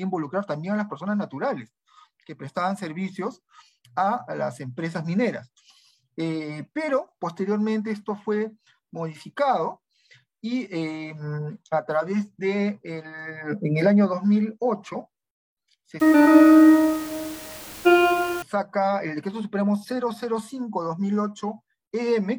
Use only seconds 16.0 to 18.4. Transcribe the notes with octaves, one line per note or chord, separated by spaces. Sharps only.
D#4
D4
D#4
F4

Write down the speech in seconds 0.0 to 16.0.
involucrar también a las personas naturales que prestaban servicios a, las empresas mineras. Eh, pero posteriormente esto fue modificado y eh, a través de, el, en el año 2008, se